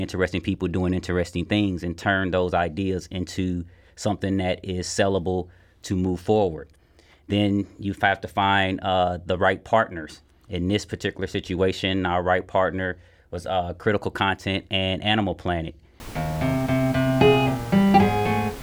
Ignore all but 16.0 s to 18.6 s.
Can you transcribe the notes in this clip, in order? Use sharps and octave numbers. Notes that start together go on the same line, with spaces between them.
D#2
C3
C3
C3
A#2 G#4
A#2
G3
G4
G#2 G#4
A3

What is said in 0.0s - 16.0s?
interesting people doing interesting things and turn those ideas into something that is sellable to move forward. Then you have to find uh, the right partners. In this particular situation, our right partner was uh, Critical Content and Animal Planet.